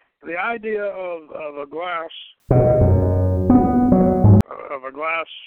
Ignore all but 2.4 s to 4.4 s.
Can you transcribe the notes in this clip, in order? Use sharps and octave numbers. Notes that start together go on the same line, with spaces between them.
B2
F#2
B3
F#3
G#2